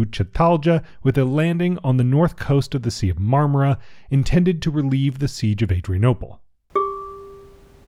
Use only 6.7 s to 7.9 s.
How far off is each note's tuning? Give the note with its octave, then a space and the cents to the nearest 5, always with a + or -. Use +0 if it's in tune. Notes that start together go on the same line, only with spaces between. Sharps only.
G4 +15 D6 -15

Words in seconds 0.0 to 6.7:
Çatalca with a landing on the north coast of the Sea of Marmara, intended to relieve the siege of Adrianople.